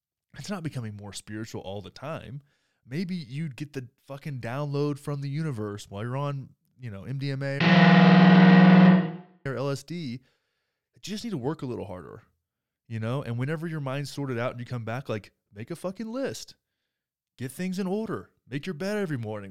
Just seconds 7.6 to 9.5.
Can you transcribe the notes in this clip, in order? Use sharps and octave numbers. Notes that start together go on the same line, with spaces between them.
E3 F#3